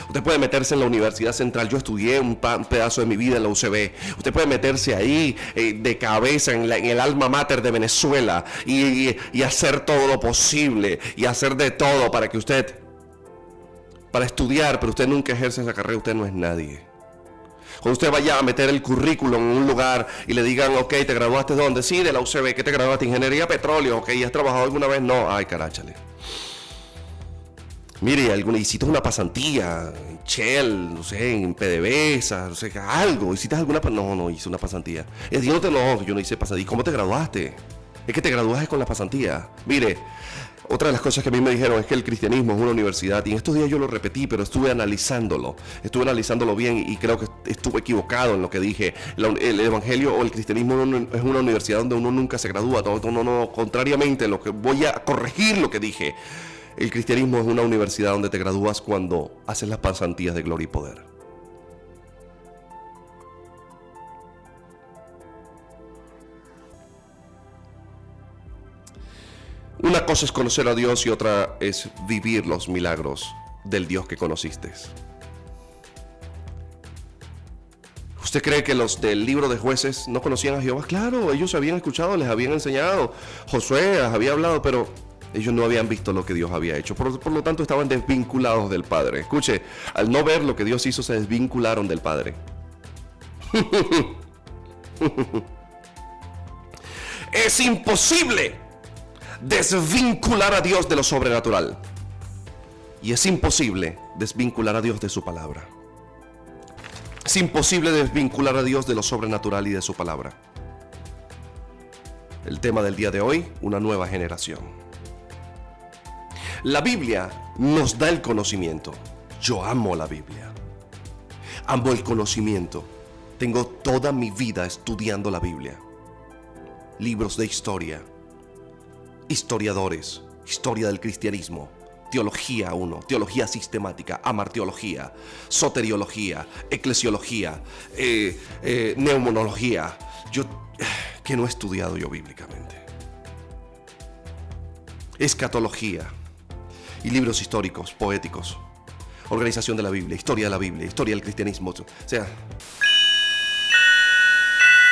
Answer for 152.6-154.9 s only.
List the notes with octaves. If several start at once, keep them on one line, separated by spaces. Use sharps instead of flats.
G#6 D#7 F#7
F#6 A#6 E7
F#6 B6 E7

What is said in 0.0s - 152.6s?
Usted puede meterse en la Universidad Central. Yo estudié un pedazo de mi vida en la UCB. Usted puede meterse ahí eh, de cabeza en, el alma mater de Venezuela y, y hacer todo lo posible y hacer de todo para que usted, para estudiar, pero usted nunca ejerce esa carrera, usted no es nadie. Cuando usted vaya a meter el currículum en un lugar y le digan, ok, ¿te graduaste de dónde? Sí, de la UCB. ¿Qué te graduaste? Ingeniería petróleo. Ok, ¿has trabajado alguna vez? No. Ay, caráchale. Mire, alguna, hiciste una pasantía en Shell, no sé, en PDVSA, no sé, algo. ¿Hiciste alguna? No, no, hice una pasantía. Es no, yo no hice pasantía. ¿Cómo te graduaste? Es que te graduaste con la pasantía. Mire, otra de las cosas que a mí me dijeron es que el cristianismo es una universidad y en estos días yo lo repetí, pero estuve analizándolo, estuve analizándolo bien y creo que estuve equivocado en lo que dije. El evangelio o el cristianismo es una universidad donde uno nunca se gradúa, todo, no, no, contrariamente, lo que voy a corregir lo que dije. El cristianismo es una universidad donde te gradúas cuando haces las pasantías de gloria y poder. Una cosa es conocer a Dios y otra es vivir los milagros del Dios que conociste. ¿Usted cree que los del libro de jueces no conocían a Jehová? Claro, ellos habían escuchado, les habían enseñado. Josué les había hablado, pero ellos no habían visto lo que Dios había hecho. Por, por, lo tanto, estaban desvinculados del Padre. Escuche, al no ver lo que Dios hizo, se desvincularon del Padre. es imposible desvincular a Dios de lo sobrenatural. Y es imposible desvincular a Dios de su palabra. Es imposible desvincular a Dios de lo sobrenatural y de su palabra. El tema del día de hoy, una nueva generación. La Biblia nos da el conocimiento. Yo amo la Biblia. Amo el conocimiento. Tengo toda mi vida estudiando la Biblia. Libros de historia, historiadores, historia del cristianismo, teología 1, teología sistemática, amarteología, soteriología, eclesiología, eh, eh, neumonología. Yo, que no he estudiado yo bíblicamente. Escatología y libros históricos, poéticos, organización de la Biblia, historia de la Biblia, historia del cristianismo. O sea,